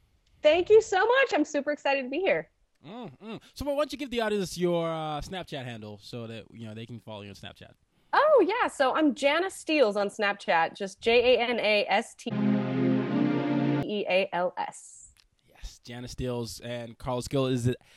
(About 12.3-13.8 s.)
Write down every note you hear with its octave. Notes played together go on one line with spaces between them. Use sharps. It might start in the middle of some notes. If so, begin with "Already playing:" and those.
Already playing: C3 F3 G#3
C#3 F3 A#3 D4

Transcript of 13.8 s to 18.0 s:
E A L S. Jana Steals and Carlos Gil is